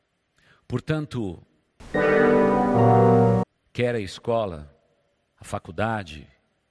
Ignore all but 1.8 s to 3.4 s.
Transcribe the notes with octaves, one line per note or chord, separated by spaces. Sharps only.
D3 D#3 G3 B3 A#6
C#3
A#2 F#3 A#3 A#5